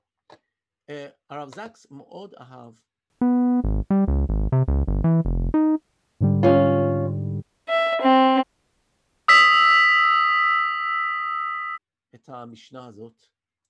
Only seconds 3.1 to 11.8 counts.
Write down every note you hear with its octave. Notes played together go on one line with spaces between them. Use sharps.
B3
G#1
G3
C#2
G#1
C3
C#2
G1
E3
F1
D#4
G#2 D3 G3
C#4 F4
E5
C4
D#6 E6 B6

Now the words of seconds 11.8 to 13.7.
את המשנה הזאת,